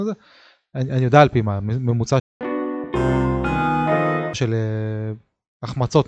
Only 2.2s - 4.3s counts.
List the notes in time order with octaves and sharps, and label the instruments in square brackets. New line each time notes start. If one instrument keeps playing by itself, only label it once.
[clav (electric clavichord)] B3 D4 F#4
[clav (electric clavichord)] C2 [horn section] C3 [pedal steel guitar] F4 C6
[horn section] D#3 [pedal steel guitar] B3 G#5 F6
[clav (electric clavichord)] F3 F4 [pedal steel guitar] B3 D#4 A4 [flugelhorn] D#5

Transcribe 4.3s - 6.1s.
של אה, החמצות